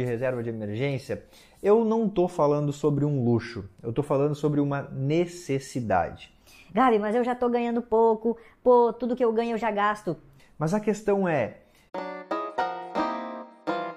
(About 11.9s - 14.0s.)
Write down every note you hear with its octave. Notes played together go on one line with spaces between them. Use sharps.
F#3 D4
E4 F4 G#4 C#5 D#5
F3 A4 A#4 F#5 A#5
A#3 C4 D#4 E4 G4
E3 F3 G3 F4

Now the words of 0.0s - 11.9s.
reserva de emergência, eu não estou falando sobre um luxo, eu estou falando sobre uma necessidade. Gabi, mas eu já estou ganhando pouco, pô, tudo que eu ganho eu já gasto. Mas a questão é,